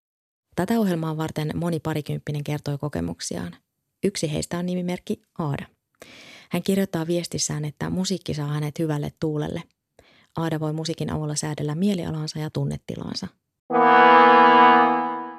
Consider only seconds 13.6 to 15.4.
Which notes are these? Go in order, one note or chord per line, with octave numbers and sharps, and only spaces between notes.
E3 A#3 B3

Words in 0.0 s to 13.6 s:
Tätä ohjelmaa varten moni parikymppinen kertoi kokemuksiaan. Yksi heistä on nimimerkki Aada. Hän kirjoittaa viestissään, että musiikki saa hänet hyvälle tuulelle– Aada voi musiikin avulla säädellä mielialansa ja tunnetilaansa.